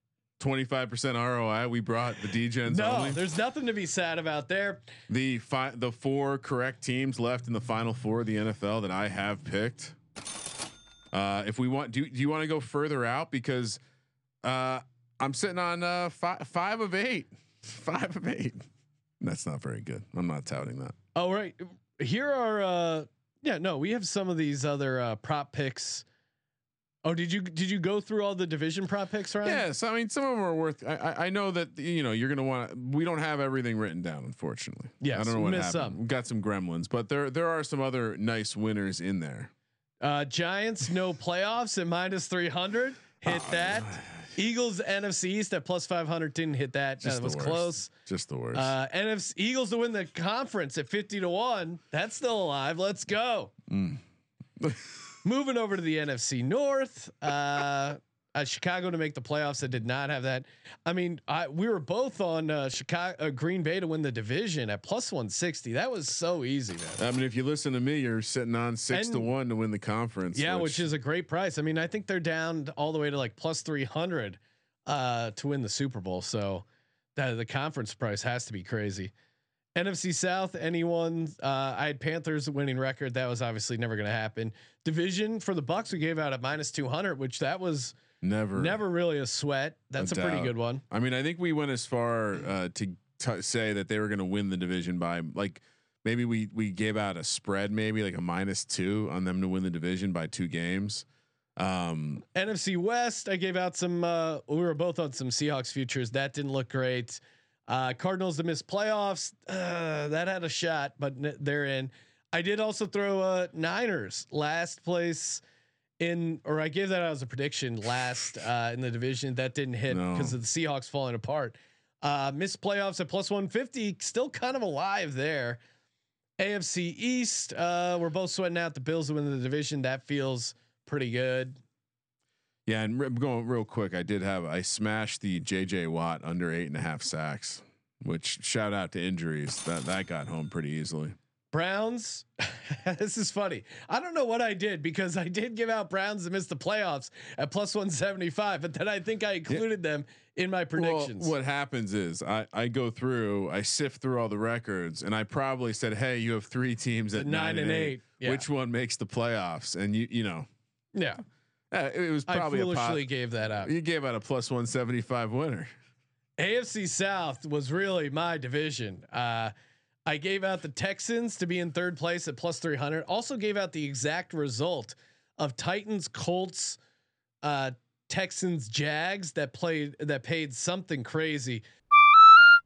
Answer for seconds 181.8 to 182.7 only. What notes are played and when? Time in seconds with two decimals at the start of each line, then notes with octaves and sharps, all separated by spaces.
181.91 D6
182.14 E6
182.37 F6